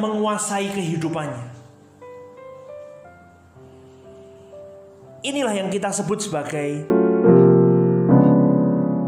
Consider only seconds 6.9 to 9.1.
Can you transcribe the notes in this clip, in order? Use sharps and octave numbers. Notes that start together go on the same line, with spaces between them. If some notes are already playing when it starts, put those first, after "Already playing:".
Already playing: F#3 A3 C#4 F4
C3 F3 A#3
C#3 F3 G#3 B3 D4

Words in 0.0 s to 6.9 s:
menguasai kehidupannya. Inilah yang kita sebut sebagai